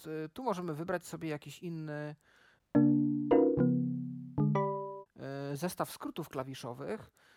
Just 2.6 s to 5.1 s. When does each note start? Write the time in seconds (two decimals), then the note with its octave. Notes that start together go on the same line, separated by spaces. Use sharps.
2.75 C#3 A#3 D4
3.31 C#4 D#4 F4 F#4 A#4 B4
3.57 C#3 F3 B3
4.38 D3 G#3
4.55 G4 D5 B5